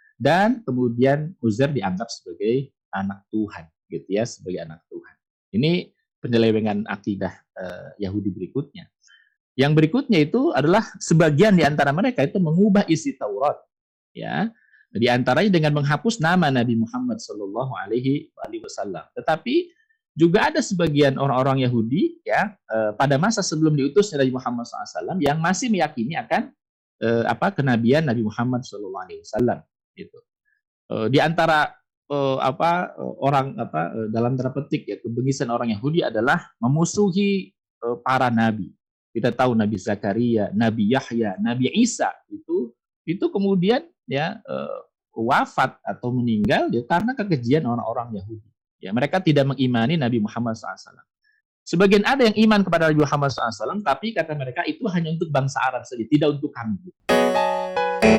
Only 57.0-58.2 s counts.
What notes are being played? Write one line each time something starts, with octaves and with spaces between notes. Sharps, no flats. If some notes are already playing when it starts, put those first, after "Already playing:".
F#3 B3 G#4 D#5
D#5 G#5 A5
B4 G#5
E2 A2 F#3 D7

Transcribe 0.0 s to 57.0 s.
dan kemudian Uzair dianggap sebagai anak Tuhan gitu ya, sebagai anak Tuhan. Ini penyelewengan akidah uh, Yahudi berikutnya. Yang berikutnya itu adalah sebagian di antara mereka itu mengubah isi Taurat, ya, di antaranya dengan menghapus nama Nabi Muhammad Shallallahu Alaihi Wasallam. Tetapi juga ada sebagian orang-orang Yahudi, ya, uh, pada masa sebelum diutusnya Nabi Muhammad SAW yang masih meyakini akan uh, apa kenabian Nabi Muhammad Wasallam. Gitu. Uh, di antara uh, apa uh, orang apa uh, dalam tanda petik ya kebengisan orang Yahudi adalah memusuhi uh, para nabi. Kita tahu Nabi Zakaria, Nabi Yahya, Nabi Isa itu itu kemudian ya uh, wafat atau meninggal ya karena kekejian orang-orang Yahudi. Ya mereka tidak mengimani Nabi Muhammad SAW. Sebagian ada yang iman kepada Nabi Muhammad SAW, tapi kata mereka itu hanya untuk bangsa Arab saja, tidak untuk kami.